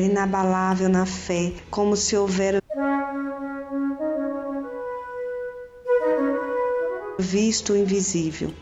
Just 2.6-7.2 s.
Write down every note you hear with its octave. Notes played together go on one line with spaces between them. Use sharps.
D#5
C#4 C#5
C#4 C#5
C#4 C#5
C#4 C#5
D#4 D#5
C#4 C#5
C#4 C#5
C#4 C#5
B4
B4
D#4 D#5
C#4 C#5
B4
E4
F#4
G#4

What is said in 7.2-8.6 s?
visto o invisível.